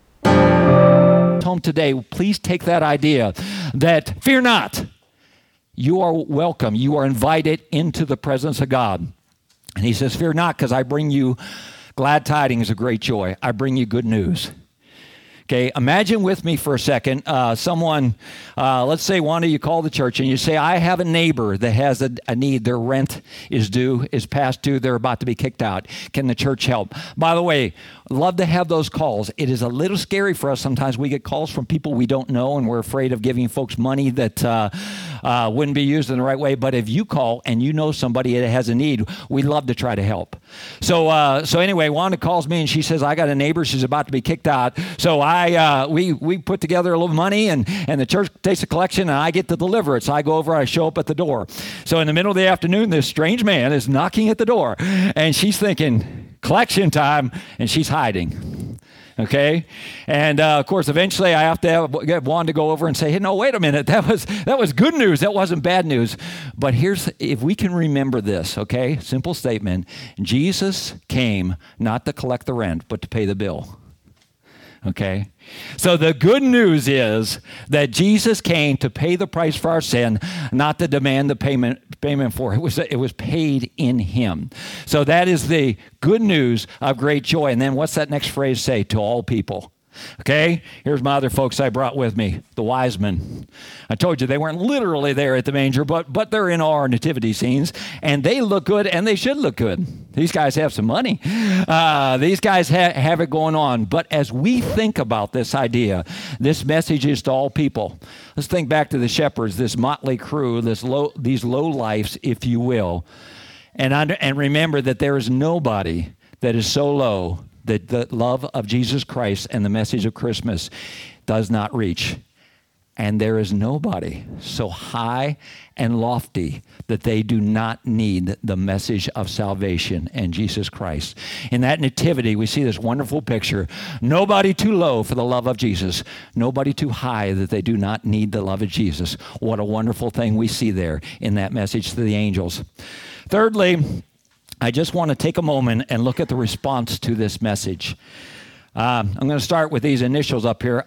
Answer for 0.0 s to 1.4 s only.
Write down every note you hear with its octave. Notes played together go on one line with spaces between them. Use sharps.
F2 B2 F3 G3 D4
C3 D4 D5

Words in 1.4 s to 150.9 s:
home today, please take that idea that fear not you are welcome. You are invited into the presence of God. And he says, Fear not, because I bring you glad tidings of great joy. I bring you good news. Okay, imagine with me for a second uh, someone, uh, let's say Wanda, you call the church and you say, I have a neighbor that has a, a, need. Their rent is due, is past due. They're about to be kicked out. Can the church help? By the way, love to have those calls. It is a little scary for us sometimes. We get calls from people we don't know and we're afraid of giving folks money that uh, uh wouldn't be used in the right way. But if you call and you know somebody that has a need, we love to try to help. So, uh, so anyway, Wanda calls me and she says, I got a neighbor. She's about to be kicked out. So I I uh, we we put together a little money and and the church takes a collection and I get to deliver it. So I go over, I show up at the door. So in the middle of the afternoon, this strange man is knocking at the door, and she's thinking collection time, and she's hiding. Okay, and uh, of course, eventually I have to have, get Juan to go over and say, "Hey, no, wait a minute. That was that was good news. That wasn't bad news." But here's if we can remember this. Okay, simple statement: Jesus came not to collect the rent, but to pay the bill. Okay? So the good news is that Jesus came to pay the price for our sin, not to demand the payment, payment for it. Was, it was paid in him. So that is the good news of great joy. And then what's that next phrase say? To all people. Okay, here's my other folks I brought with me, the wise men. I told you they weren't literally there at the manger, but but they're in our nativity scenes, and they look good, and they should look good. These guys have some money. Uh, these guys ha- have it going on. But as we think about this idea, this message is to all people. Let's think back to the shepherds, this motley crew, this low, these low lives, if you will, and under, and remember that there is nobody that is so low that the love of Jesus Christ and the message of Christmas does not reach. And there is nobody so high and lofty that they do not need the message of salvation and Jesus Christ. In that nativity, we see this wonderful picture. Nobody too low for the love of Jesus, nobody too high that they do not need the love of Jesus. What a wonderful thing we see there in that message to the angels. Thirdly, I just want to take a moment and look at the response to this message. Um, I'm going to start with these initials up here.